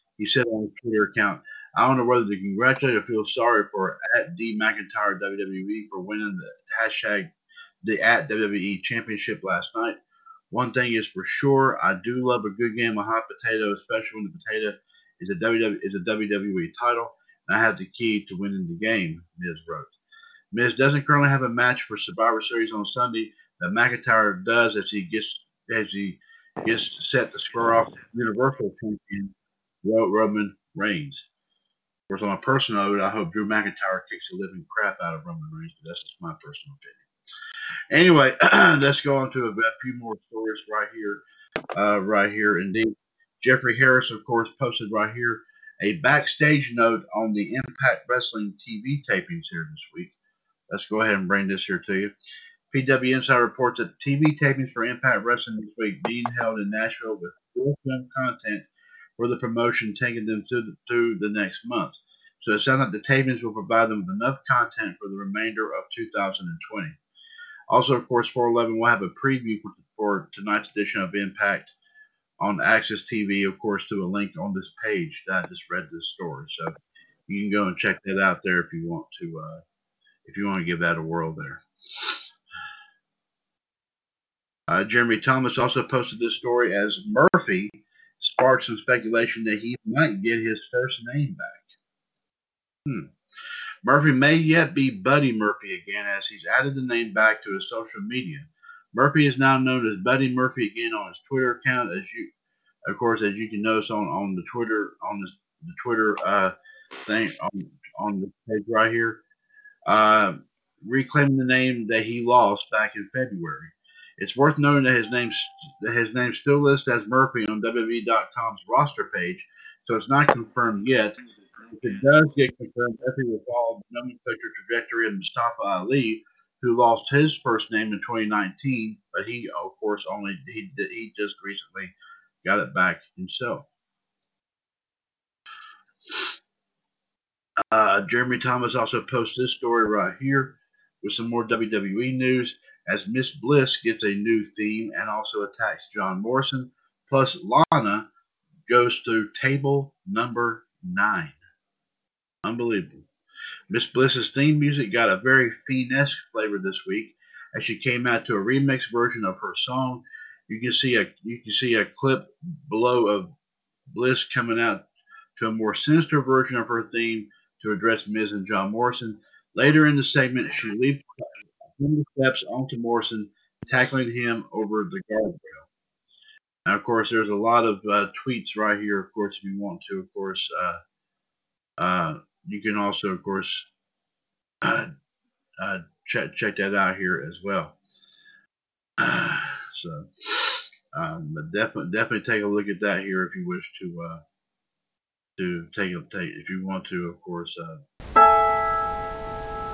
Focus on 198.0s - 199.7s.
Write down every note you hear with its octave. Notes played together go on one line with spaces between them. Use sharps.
A4 E5 G#5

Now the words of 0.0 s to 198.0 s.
He said on his Twitter account, I don't know whether to congratulate or feel sorry for at D McIntyre WWE for winning the hashtag the at WWE Championship last night. One thing is for sure, I do love a good game of hot potato, especially when the potato is a WWE is a WWE title, and I have the key to winning the game. Miz wrote. Miz doesn't currently have a match for Survivor Series on Sunday that McIntyre does as he gets as he gets set to square off Universal Champion Roman Reigns. Of course, on a personal note, I hope Drew McIntyre kicks the living crap out of Roman Reigns, but that's just my personal opinion. Anyway, let's go on to a, a few more stories right here. Uh, right here, indeed. Jeffrey Harris, of course, posted right here a backstage note on the Impact Wrestling TV tapings here this week. Let's go ahead and bring this here to you. PW Insider reports that TV tapings for Impact Wrestling this week being held in Nashville with full film content for the promotion, taking them through the, through the next month. So it sounds like the tapings will provide them with enough content for the remainder of 2020. Also, of course, 411 will have a preview for, for tonight's edition of Impact on AXS TV, of course, to a link on this page that I just read this story. So you can go and check that out there if you want to, uh, if you want to give that a whirl there. Uh, Jeremy Thomas also posted this story as Murphy sparked some speculation that he might get his first name back. Hmm. Murphy may yet be Buddy Murphy again as he's added the name back to his social media. Murphy is now known as Buddy Murphy again on his Twitter account, as you, of course, as you can notice on, on the Twitter on the, the Twitter uh, thing on on the page right here, uh, reclaiming the name that he lost back in February. It's worth noting that his name that his name still listed as Murphy on WWE.com's roster page, so it's not confirmed yet. If it does get confirmed, Murphy will follow the nomenclature trajectory of Mustafa Ali, who lost his first name in 2019, but he, of course, only he he just recently got it back himself. Uh, Jeremy Thomas also posted this story right here with some more WWE news as Miss Bliss gets a new theme and also attacks John Morrison. Plus, Lana goes to table number nine. Unbelievable. Miss Bliss's theme music got a very fiend flavor this week as she came out to a remix version of her song. You can see a you can see a clip below of Bliss coming out to a more sinister version of her theme to address Miz and John Morrison. Later in the segment, she leaps the steps onto Morrison, tackling him over the guardrail. Now, of course, there's a lot of uh, tweets right here. Of course, if you want to, of course, uh, uh, you can also, of course, uh, check check that out here as well. so, um, but definitely definitely take a look at that here if you wish to uh, to take a take if you want to, of course, uh,